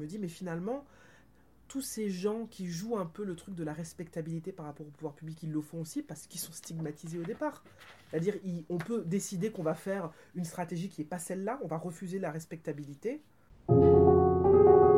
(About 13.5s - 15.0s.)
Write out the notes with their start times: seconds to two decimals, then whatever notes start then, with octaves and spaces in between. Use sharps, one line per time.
13.68 F2 C#3 F3 G#4
13.82 G#4
13.94 F#4
14.07 F#4
14.44 G4
14.53 G#4
14.67 F#4
14.73 G4
14.82 G#4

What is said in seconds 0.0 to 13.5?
me dit, mais finalement, tous ces gens qui jouent un peu le truc de la respectabilité par rapport au pouvoir public, ils le font aussi parce qu'ils sont stigmatisés au départ. C'est-à-dire, on peut décider qu'on va faire une stratégie qui n'est pas celle-là, on va refuser la respectabilité,